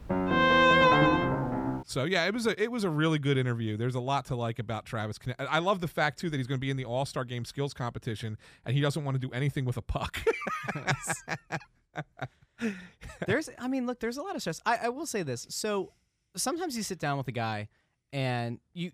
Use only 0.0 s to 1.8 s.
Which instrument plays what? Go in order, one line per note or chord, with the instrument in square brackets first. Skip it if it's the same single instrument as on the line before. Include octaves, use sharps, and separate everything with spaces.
[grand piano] F#2 F#3
[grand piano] E2 E3 [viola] C5
[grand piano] E2 E3
E2 E3
D#2 D#3
D2 D3
D#2 D#3
F2 F3
C2 C3
C#2 C#3
B2
C2 C3
C3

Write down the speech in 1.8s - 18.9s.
So yeah, it was a it was a really good interview. There's a lot to like about Travis. I love the fact too that he's going to be in the All Star Game skills competition and he doesn't want to do anything with a puck. there's i mean look there's a lot of stress. I, I will say this. So sometimes you sit down with a guy and you